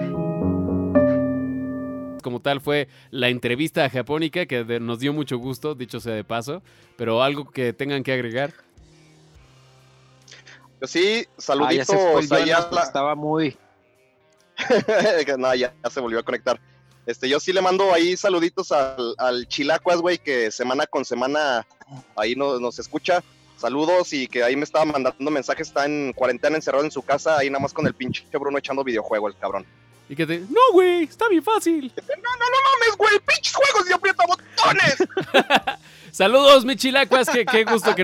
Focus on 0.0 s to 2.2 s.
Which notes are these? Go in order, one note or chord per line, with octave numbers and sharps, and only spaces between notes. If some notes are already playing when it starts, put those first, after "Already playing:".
Already playing: C#3 F3 D#5
E3
F#2
F#2
C3 D5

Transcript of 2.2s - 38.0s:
como tal fue la entrevista a Japónica, que nos dio mucho gusto, dicho sea de paso. Pero algo que tengan que agregar. Yo sí, saluditos. Estaba muy... no, ya, se volvió a conectar. Este, yo sí le mando ahí saluditos al, al Chilacuas, güey, que semana con semana ahí nos, nos escucha saludos y que ahí me estaba mandando mensajes, está en cuarentena encerrado en su casa, ahí nada más con el pinche Bruno echando videojuego, el cabrón. Y que te, no, güey, está bien fácil. No, no, no mames, güey, pinches juegos y aprieta botones. Saludos, mi chilacuas, qué, qué gusto que